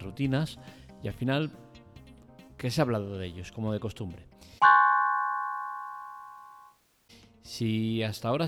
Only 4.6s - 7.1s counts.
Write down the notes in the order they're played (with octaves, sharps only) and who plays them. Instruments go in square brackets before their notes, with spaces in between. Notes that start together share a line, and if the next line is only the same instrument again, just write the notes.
[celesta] G#5 C6 C#6 F#6 G6 A6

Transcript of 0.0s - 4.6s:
rutinas y al final, ¿qué se ha hablado de ellos, como de costumbre?